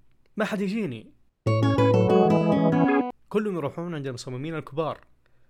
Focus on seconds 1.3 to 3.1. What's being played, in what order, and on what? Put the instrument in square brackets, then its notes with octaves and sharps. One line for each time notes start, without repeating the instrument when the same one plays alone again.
[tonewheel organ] A2 [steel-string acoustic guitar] C#5
[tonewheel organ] C#4 [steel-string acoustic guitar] C#5
[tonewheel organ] A2 [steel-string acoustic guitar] B4
[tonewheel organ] F#3 [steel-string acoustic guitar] A4
[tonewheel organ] G#3 [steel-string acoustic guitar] F#4
[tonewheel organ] E3 [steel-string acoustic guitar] E4
[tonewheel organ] G#3
[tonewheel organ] E3 [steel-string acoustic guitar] C#4
[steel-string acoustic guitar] B3 [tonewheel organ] C#4
[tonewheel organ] G#4